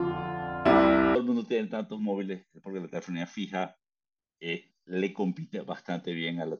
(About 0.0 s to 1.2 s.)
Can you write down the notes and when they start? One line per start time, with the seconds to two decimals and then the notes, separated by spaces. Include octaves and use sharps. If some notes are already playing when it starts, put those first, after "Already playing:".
Already playing: F2 D3 F4
0.65 C2 C3 G3 E4